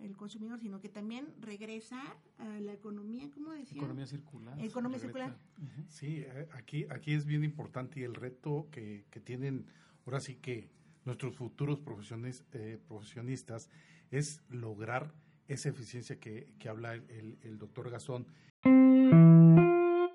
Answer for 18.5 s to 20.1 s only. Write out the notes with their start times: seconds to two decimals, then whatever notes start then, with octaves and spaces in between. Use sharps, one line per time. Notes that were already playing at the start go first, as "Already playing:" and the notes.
18.66 C4
19.12 E3
19.57 F4